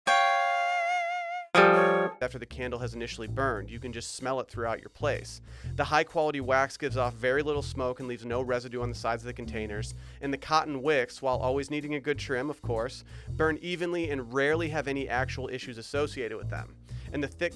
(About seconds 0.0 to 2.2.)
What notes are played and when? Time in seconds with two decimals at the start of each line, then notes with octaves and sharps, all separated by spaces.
0.07 C#5 F5 G5
1.55 F3 G3 A4 G#5 D#6
1.74 C#5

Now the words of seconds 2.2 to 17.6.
after the candle has initially burned. You can just smell it throughout your place. The high quality wax gives off very little smoke and leaves no residue on the sides of the containers. And the cotton wicks, while always needing a good trim, of course, burn evenly and rarely have any actual issues associated with them. And the thick